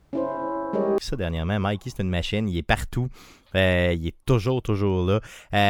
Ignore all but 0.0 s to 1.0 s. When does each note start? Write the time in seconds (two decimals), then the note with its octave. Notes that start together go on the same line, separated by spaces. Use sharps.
0.13 C#4 E4 C5
0.73 G3 G#3 G4 A#4 C#5 D#5